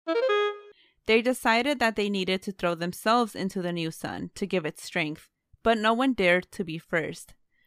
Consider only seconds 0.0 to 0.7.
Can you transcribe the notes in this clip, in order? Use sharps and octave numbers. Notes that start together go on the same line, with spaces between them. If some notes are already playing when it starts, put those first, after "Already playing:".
E4
A#4
C5
G#4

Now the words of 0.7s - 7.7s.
They decided that they needed to throw themselves into the new sun to give it strength, but no one dared to be first.